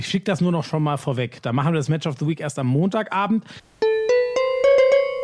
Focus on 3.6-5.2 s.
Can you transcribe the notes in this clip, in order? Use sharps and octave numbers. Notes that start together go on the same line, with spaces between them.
A4
B4
C5
C#5
C5
C#5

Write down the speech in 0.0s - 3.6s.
Ich schicke das nur noch schon mal vorweg. Da machen wir das Match of the Week erst am Montagabend